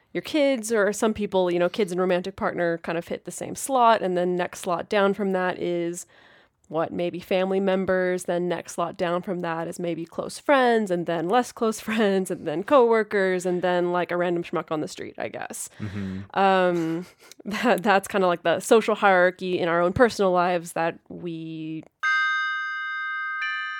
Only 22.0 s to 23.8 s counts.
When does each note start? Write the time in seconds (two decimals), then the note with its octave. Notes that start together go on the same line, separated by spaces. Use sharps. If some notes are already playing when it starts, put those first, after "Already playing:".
22.03 D#6 G6 C7
23.41 A6 D7 F#7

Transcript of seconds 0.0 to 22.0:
your kids, or some people, you know, kids and romantic partner kind of hit the same slot. And then next slot down from that is what maybe family members then next slot down from that is maybe close friends and then less close friends and then coworkers and then like a random schmuck on the street i guess. Um, that, that's kind of like the social hierarchy in our own personal lives that we